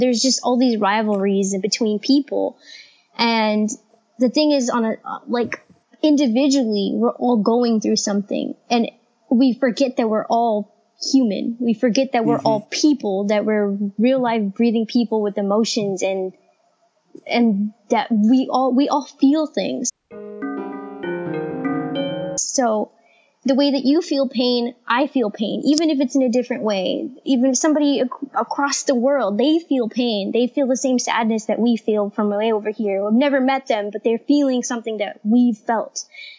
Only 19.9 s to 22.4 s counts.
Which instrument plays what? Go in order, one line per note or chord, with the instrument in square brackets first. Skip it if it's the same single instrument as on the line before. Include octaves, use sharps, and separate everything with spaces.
[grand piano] G#3 [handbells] A#4
[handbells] C#4
[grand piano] G3
[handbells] C#4
[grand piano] F3 [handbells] F4
[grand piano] D#3
[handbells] A#4
[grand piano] C3
[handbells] C#4
[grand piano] D#3
[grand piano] F3 [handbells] C#5
[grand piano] D#3
F3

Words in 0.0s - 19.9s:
There's just all these rivalries between people. And the thing is on a, like, individually, we're all going through something. And we forget that we're all human. We forget that we're mm-hmm. all people, that we're real life breathing people with emotions and, and that we all, we all feel things.